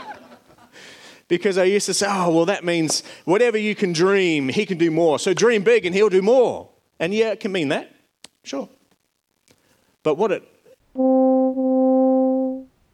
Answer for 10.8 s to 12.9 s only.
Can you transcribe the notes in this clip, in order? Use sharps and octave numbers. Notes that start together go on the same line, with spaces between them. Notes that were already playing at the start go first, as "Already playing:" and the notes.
C4
C4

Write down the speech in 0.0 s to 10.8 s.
because I used to say, oh, well, that means whatever you can dream, he can do more. So dream big and he'll do more. And yeah, it can mean that, sure. But what it